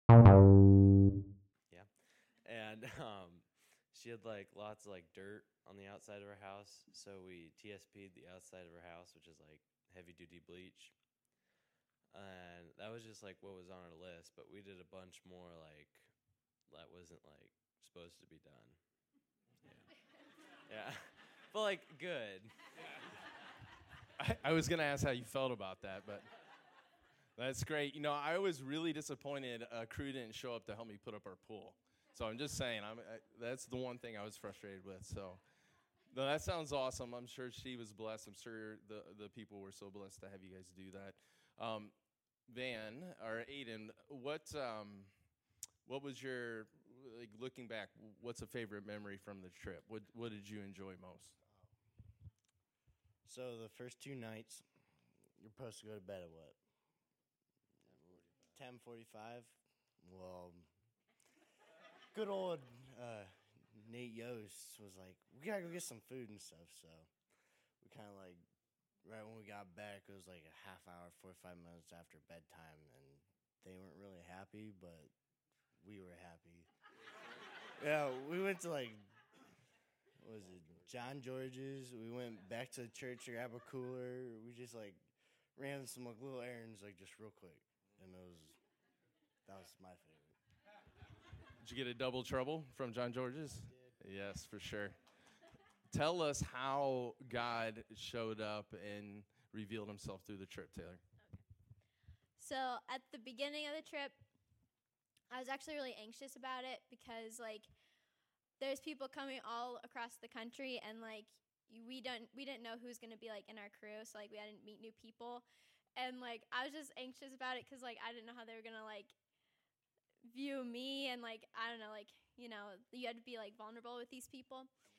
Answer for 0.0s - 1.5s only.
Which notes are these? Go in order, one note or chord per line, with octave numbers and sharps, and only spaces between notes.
A#2
G2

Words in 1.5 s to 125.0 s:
Yeah. And um, she had like lots of like dirt on the outside of her house. So we TSP'd the outside of her house, which is like heavy duty bleach. And that was just like what was on our list. But we did a bunch more like that wasn't like supposed to be done. Yeah. yeah. But like good. I, I was going to ask how you felt about that, but. That's great. You know, I was really disappointed a crew didn't show up to help me put up our pool. So I'm just saying, I'm, I, that's the one thing I was frustrated with. So no, that sounds awesome. I'm sure she was blessed. I'm sure the, the people were so blessed to have you guys do that. Um, Van or Aiden, what um, what was your like looking back? What's a favorite memory from the trip? What what did you enjoy most? So the first two nights, you're supposed to go to bed at what? 10:45. Well, good old uh, Nate Yost was like, "We gotta go get some food and stuff." So we kind of like, right when we got back, it was like a half hour, 45 minutes after bedtime, and they weren't really happy, but we were happy. yeah, we went to like, was it, John George's? We went back to the church to grab a cooler. We just like ran some like, little errands, like just real quick and it was that was my favorite. Did you get a double trouble from John George's? Yes, for sure. Tell us how God showed up and revealed himself through the trip, Taylor. So, at the beginning of the trip, I was actually really anxious about it because like there's people coming all across the country and like we don't we didn't know who's going to be like in our crew, so like we hadn't meet new people. And like I was just anxious about it because like I didn't know how they were gonna like view me and like I don't know like you know you had to be like vulnerable with these people,